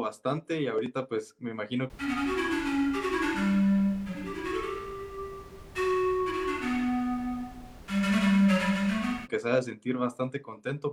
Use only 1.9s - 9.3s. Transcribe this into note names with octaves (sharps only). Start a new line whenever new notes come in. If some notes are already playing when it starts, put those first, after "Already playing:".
C#4
B3
C#4
F#4
E4
D4
C#4
G4
F#4
E4
D4
G3
F#3
D4
G4
E4
F#4
A4
G4
F#4
E4
F#4
D4
B3
G3
G3
A3
G3
F#3
G3
G3
A3
B3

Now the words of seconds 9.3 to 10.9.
que se ha de sentir bastante contento